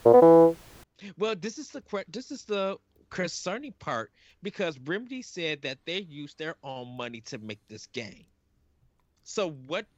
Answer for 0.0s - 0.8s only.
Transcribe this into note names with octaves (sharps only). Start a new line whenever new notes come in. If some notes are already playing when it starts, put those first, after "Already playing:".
A#2
B3
E3